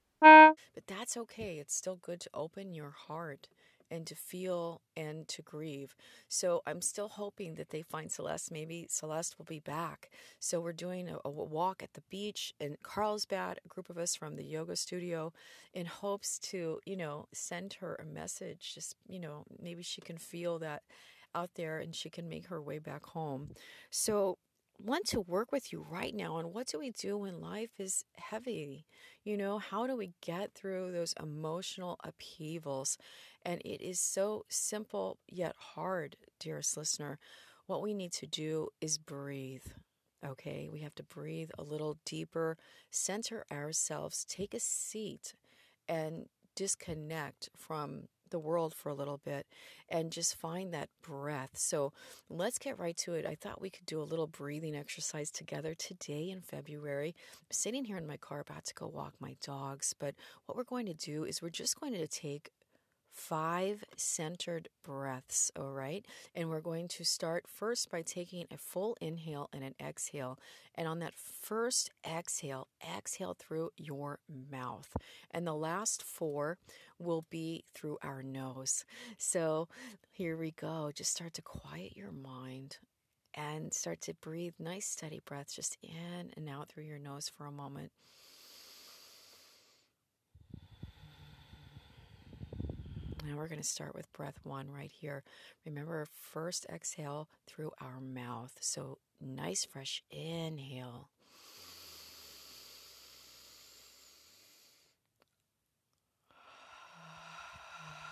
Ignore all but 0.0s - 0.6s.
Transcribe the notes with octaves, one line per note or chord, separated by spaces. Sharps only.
D#4